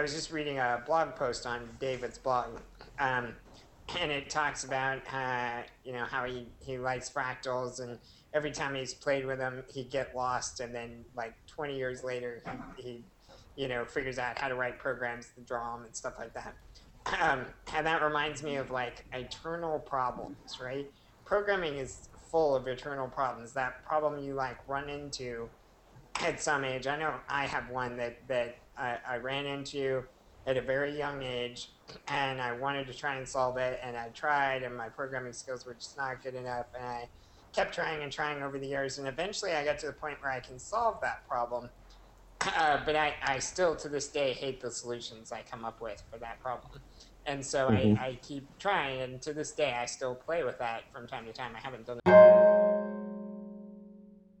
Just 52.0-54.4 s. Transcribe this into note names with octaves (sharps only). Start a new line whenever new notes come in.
F#3 G#3 C5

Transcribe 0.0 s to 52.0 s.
was just reading a blog post on David's blog, um, and it talks about uh, you know how he, he likes fractals, and every time he's played with them, he'd get lost, and then like 20 years later, he, he you know figures out how to write programs to draw them and stuff like that. Um, and that reminds me of like eternal problems, right? Programming is full of eternal problems. That problem you like run into at some age. I know I have one that that I, I ran into at a very young age, and I wanted to try and solve it, and I tried, and my programming skills were just not good enough, and I kept trying and trying over the years, and eventually I got to the point where I can solve that problem. Uh, but I, I still to this day hate the solutions I come up with for that problem. And so I, I keep trying, and to this day I still play with that from time to time. I haven't done